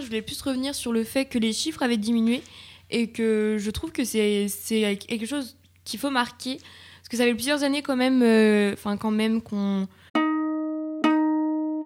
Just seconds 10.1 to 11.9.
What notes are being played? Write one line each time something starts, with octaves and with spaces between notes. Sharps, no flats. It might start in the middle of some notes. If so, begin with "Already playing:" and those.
D#4
D#4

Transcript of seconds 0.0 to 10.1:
Je voulais plus revenir sur le fait que les chiffres avaient diminué et que je trouve que c'est quelque chose qu'il faut marquer que ça fait plusieurs années quand même, euh, enfin quand même qu'on